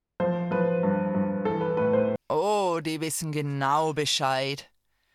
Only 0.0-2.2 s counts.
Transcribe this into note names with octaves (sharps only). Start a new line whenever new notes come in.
F3 C5
F3 B4
G2
G2
E3 A4
B4
A2 B4
C5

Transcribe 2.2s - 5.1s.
Oh, die wissen genau Bescheid.